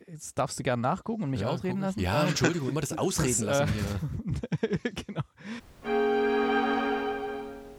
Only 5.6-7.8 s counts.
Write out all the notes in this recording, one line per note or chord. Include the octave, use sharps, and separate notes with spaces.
A#3 C#4 G#4 G5